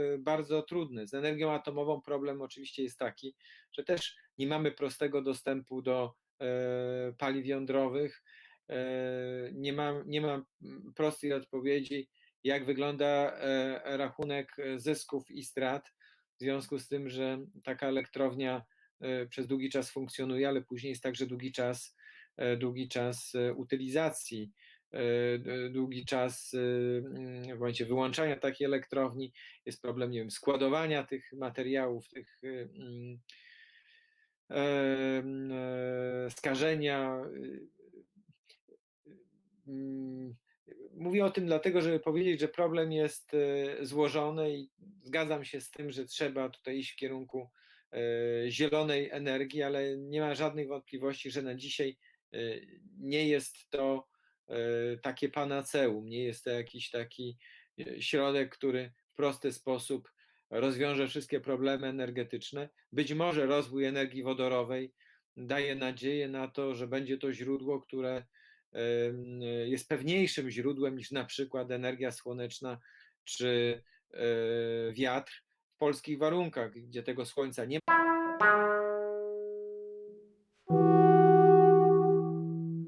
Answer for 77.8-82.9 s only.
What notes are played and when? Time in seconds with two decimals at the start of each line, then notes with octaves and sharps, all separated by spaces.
77.88 E4
78.40 G#3
80.70 E3 F#4 G4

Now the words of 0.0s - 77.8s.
bardzo trudny. Z energią atomową problem oczywiście jest taki, że też nie mamy prostego dostępu do paliw jądrowych, nie ma, nie ma prostej odpowiedzi, jak wygląda rachunek zysków i strat, w związku z tym, że taka elektrownia przez długi czas funkcjonuje, ale później jest także długi czas, długi czas utylizacji długi czas w momencie wyłączania takiej elektrowni, jest problem, nie wiem, składowania tych materiałów, tych skażenia. Mówię o tym dlatego, żeby powiedzieć, że problem jest złożony i zgadzam się z tym, że trzeba tutaj iść w kierunku zielonej energii, ale nie ma żadnych wątpliwości, że na dzisiaj nie jest to takie panaceum, nie jest to jakiś taki środek, który w prosty sposób rozwiąże wszystkie problemy energetyczne. Być może rozwój energii wodorowej daje nadzieję na to, że będzie to źródło, które jest pewniejszym źródłem niż na przykład energia słoneczna czy wiatr w polskich warunkach, gdzie tego słońca nie